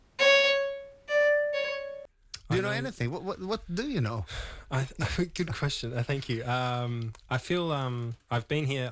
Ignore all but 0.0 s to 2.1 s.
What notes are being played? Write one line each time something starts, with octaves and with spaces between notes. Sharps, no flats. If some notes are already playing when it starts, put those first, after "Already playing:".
C#5
D5
C#5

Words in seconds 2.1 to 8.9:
Do you know, know- anything? What, what What do you know? I, good question. Uh, thank you. Um, I feel um, I've been here.